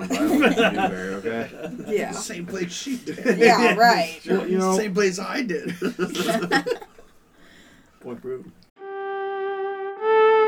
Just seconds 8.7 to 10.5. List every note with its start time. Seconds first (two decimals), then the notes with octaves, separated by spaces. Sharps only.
8.83 G4
10.00 A4